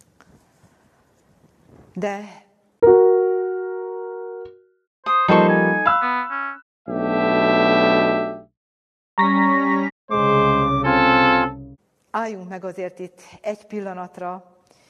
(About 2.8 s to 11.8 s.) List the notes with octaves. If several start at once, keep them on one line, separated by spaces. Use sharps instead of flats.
F#4 A#4
C5 D#6
F3 G3 A#3 D#4 A4 C5 C#6
G#5
F5 B5 E6 F#6
B3
C#4
B1 B2 A3 D4 G4 E5
G3 C#4 A#5 C#6 A#6 B6
C2 C#3 G#3 C5 D6
C4 F4 A4 G#5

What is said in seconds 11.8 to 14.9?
álljunk meg azért itt egy pillanatra,